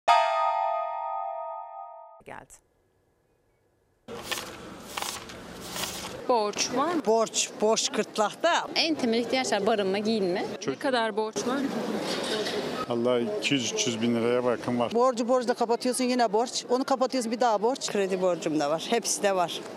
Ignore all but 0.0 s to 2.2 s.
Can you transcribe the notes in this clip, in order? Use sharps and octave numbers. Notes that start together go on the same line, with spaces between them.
E5 F5 G5 A5 A#5 D#6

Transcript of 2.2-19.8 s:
geldi. Borç var mı? Borç, borç kırtlakta. En temel ihtiyaçlar barınma, giyinme. Ne kadar borç var? Allah 200-300 bin liraya bakın var. Borcu borçla kapatıyorsun yine borç. Onu kapatıyorsun bir daha borç. Kredi borcum da var. Hepsi de var.